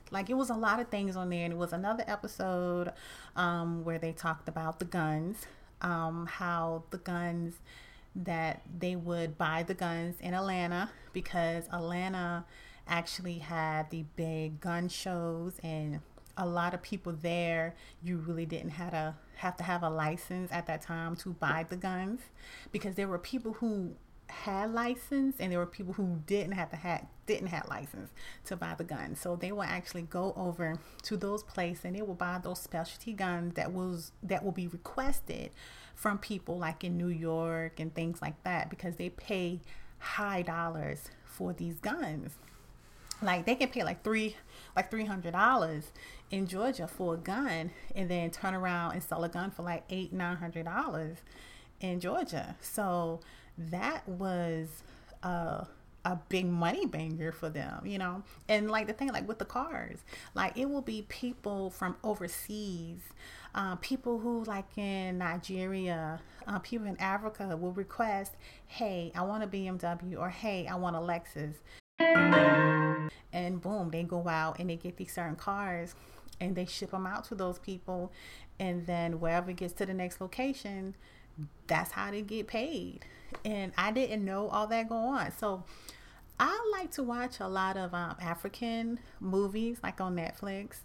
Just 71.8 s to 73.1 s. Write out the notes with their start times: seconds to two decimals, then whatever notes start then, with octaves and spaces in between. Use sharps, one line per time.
72.00 E4
72.15 F2 D4 F6
72.32 D3 D#4 C5 A6 A#6
72.54 D#3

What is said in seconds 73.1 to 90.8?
and boom, they go out and they get these certain cars and they ship them out to those people. And then wherever it gets to the next location that's how they get paid. And i didn't know all that go on. So i like to watch a lot of um, african movies like on netflix.